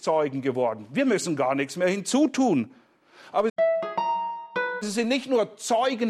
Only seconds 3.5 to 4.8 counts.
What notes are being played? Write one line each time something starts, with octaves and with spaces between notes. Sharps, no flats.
E5
G#4
A#5
B4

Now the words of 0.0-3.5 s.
Zeugen geworden. Wir müssen gar nichts mehr hinzutun. Aber